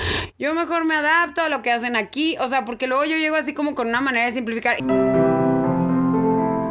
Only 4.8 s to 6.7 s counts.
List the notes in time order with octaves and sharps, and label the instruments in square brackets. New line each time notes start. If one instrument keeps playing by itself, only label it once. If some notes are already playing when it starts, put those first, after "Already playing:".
Already playing: [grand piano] C3
G3 E5
E3 G4
C3
F3
C4
A3 A4
E4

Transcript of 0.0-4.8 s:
Yo mejor me adapto a lo que hacen aquí, o sea, porque luego yo llego así como con una manera de simplificar.